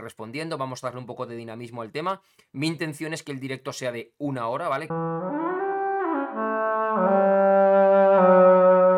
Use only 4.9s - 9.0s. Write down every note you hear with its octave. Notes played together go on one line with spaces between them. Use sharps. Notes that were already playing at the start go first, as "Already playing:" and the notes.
Already playing: E3
F#3
D4
E4
F#4
G4
F#4
E4
C#4
A3
F#3
G3
F#3